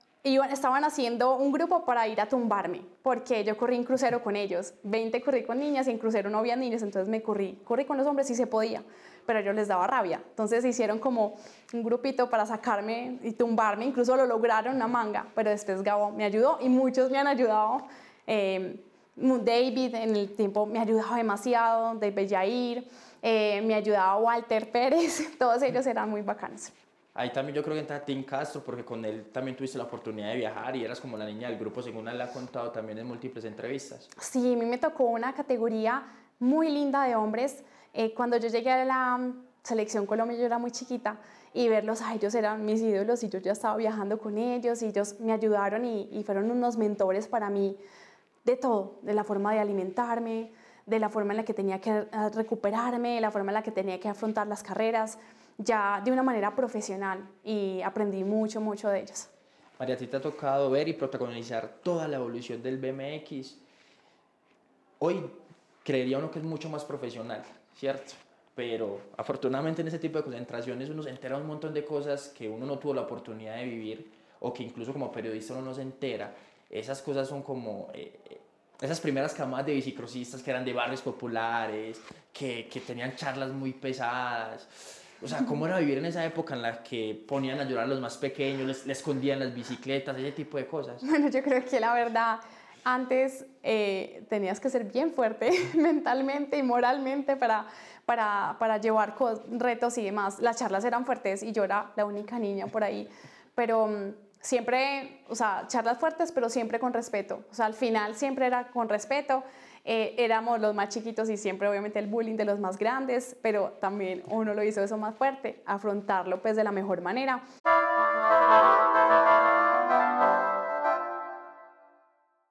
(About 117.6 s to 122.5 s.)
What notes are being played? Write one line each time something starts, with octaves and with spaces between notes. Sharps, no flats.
E4 D5 F5
E4
A3
A3
D5
E4 C5 E5
B4 D5
A3 A4 C5
A3 G4 B4
E4
E4 A4 C5
A3 B4 D5
E4 D5 F5
A3
F4
B3
B3 E5 G5
F5 A5
D4
G3 C5 E5
G3
D4
D4
F4 E5 G5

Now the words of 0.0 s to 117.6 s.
estaban haciendo un grupo para ir a tumbarme, porque yo corrí en crucero con ellos. 20 corrí con niñas y en crucero no había niños, entonces me corrí. Corrí con los hombres si se podía, pero ellos les daba rabia. Entonces hicieron como un grupito para sacarme y tumbarme, incluso lo lograron una manga, pero después Gabo me ayudó y muchos me han ayudado. Eh, David en el tiempo me ha ayudado demasiado, David Jair, eh, me ayudaba Walter Pérez, todos ellos eran muy bacanos. Ahí también yo creo que entra Tim Castro, porque con él también tuviste la oportunidad de viajar y eras como la niña del grupo, según él ha contado también en múltiples entrevistas. Sí, a mí me tocó una categoría muy linda de hombres. Eh, cuando yo llegué a la selección Colombia, yo era muy chiquita y verlos a ellos eran mis ídolos y yo ya estaba viajando con ellos y ellos me ayudaron y, y fueron unos mentores para mí de todo, de la forma de alimentarme, de la forma en la que tenía que recuperarme, de la forma en la que tenía que afrontar las carreras ya de una manera profesional y aprendí mucho, mucho de ellos. María, a ti te ha tocado ver y protagonizar toda la evolución del BMX. Hoy creería uno que es mucho más profesional, ¿cierto? Pero afortunadamente en ese tipo de concentraciones uno se entera un montón de cosas que uno no tuvo la oportunidad de vivir o que incluso como periodista uno no se entera. Esas cosas son como eh, eh, esas primeras camadas de bicicrosistas que eran de barrios populares, que, que tenían charlas muy pesadas o sea, ¿cómo era vivir en esa época en la que ponían a llorar a los más pequeños, les, escondían las bicicletas, ese tipo de cosas? Bueno, yo creo que la verdad, antes eh, tenías que ser bien fuerte mentalmente y moralmente para, para, para llevar retos y demás. Las charlas eran fuertes y yo era la única niña por ahí, pero mm, siempre, o sea, charlas fuertes, pero siempre con respeto. O sea, al final siempre era con respeto. Eh, éramos los más chiquitos y siempre obviamente el bullying de los más grandes, pero también uno lo hizo eso más fuerte, afrontarlo pues de la mejor manera.